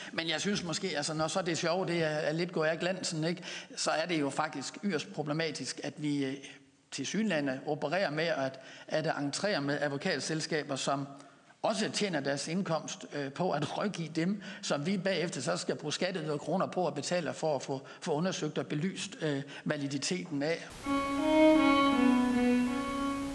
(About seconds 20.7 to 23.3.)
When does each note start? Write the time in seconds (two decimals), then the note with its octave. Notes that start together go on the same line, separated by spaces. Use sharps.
20.85 C#4
21.22 D#4
21.59 C#4
21.97 B3
22.34 B3
22.71 C#4